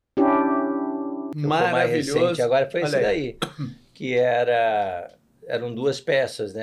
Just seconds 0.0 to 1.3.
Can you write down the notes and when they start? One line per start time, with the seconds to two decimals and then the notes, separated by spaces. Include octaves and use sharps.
0.17 C#4 D4 E4 G4